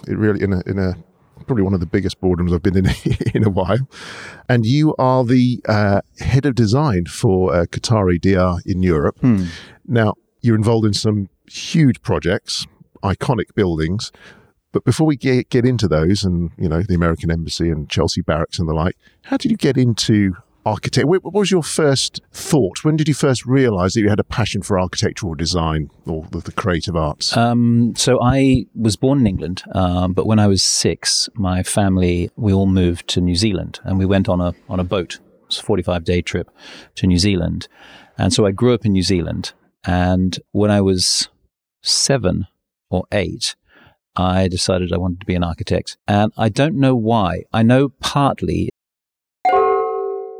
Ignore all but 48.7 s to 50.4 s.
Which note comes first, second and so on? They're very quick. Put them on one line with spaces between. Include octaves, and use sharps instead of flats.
F#5 C5 G4 A4